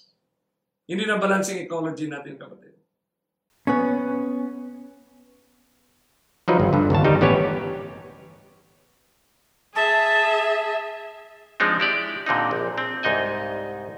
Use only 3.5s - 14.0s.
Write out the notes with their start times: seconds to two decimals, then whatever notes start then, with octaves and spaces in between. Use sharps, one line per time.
3.67 B3 C#4
6.48 F3 F#3 D#4 B4
6.60 G1
6.73 G2 D3
6.90 G1 D#2 C#5 A5
7.04 D#3 G3 D#4
7.21 A1 B3 G4 C#5 G#5
9.75 G#4 E5 A5
11.60 F3 G#3 C4 D4 D#4
11.80 E4 G4 D5
12.26 A#2 D3 C4 D#4
12.51 A#1
12.78 C4
13.03 C2 G#2 D#4 D#5 G#5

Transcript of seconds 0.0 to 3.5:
Hindi na balancing ecology natin, kapatid.